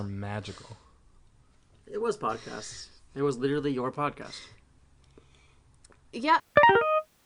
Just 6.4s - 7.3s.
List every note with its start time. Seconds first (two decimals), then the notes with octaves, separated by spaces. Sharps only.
6.57 D5
6.63 A#5
6.69 G4
6.75 A#4
6.81 D#5